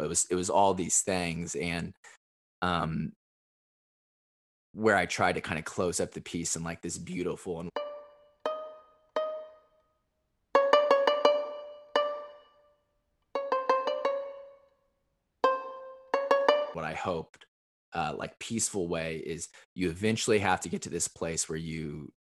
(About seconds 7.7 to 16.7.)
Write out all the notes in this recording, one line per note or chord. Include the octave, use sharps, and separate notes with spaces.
D5
D#5
D#5
C#5
D5
C#5
D5
D5
D5
C#5
C5
C5
D5
C#5
C5
C#5
C#5
D5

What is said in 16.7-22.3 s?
what I hoped uh, like peaceful way is you eventually have to get to this place where you